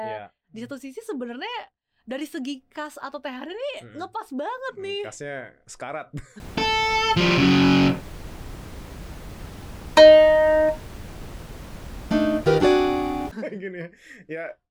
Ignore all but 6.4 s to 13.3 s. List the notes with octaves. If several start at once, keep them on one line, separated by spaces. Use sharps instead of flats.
A4
F3 G3
C#3 F#3
D#4
A3 D4 D#4
D#3 D#4 F4 G4 A#4 B4
C4 D4 F#4 G#4 D5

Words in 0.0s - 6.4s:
Iya. Di satu sisi sebenarnya dari segi kas atau THR ini Mm-mm. ngepas banget nih. Kasnya sekarat